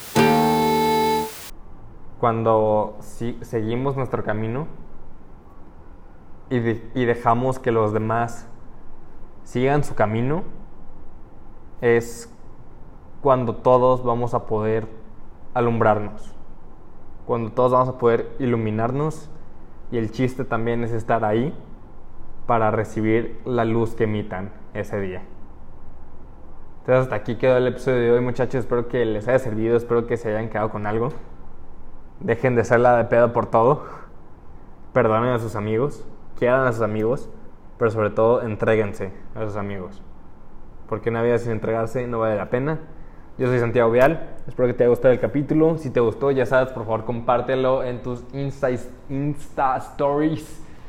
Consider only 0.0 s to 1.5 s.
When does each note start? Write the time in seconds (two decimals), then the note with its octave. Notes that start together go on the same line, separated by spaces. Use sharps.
0.16 D#2 G4 A4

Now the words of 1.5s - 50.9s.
cuando seguimos nuestro camino y, y dejamos que los demás sigan su camino, es cuando todos vamos a poder alumbrarnos, cuando todos vamos a poder iluminarnos y el chiste también es estar ahí para recibir la luz que emitan ese día. Entonces hasta aquí quedó el episodio de hoy muchachos, espero que les haya servido, espero que se hayan quedado con algo. Dejen de ser la de pedo por todo. Perdonen a sus amigos, quieran a sus amigos, pero sobre todo entréguense a sus amigos. Porque una vida sin entregarse no vale la pena. Yo soy Santiago Vial, espero que te haya gustado el capítulo. Si te gustó, ya sabes, por favor compártelo en tus Insta, Insta Stories